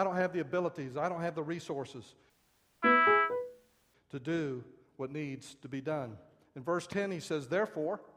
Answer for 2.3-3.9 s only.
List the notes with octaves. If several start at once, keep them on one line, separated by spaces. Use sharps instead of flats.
B3 E4
G#4
B4